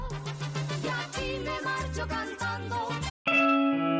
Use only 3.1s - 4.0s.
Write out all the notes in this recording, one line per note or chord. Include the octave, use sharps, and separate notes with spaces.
C#4 E5
E3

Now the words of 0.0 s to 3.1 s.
Y aquí me marcho cantando,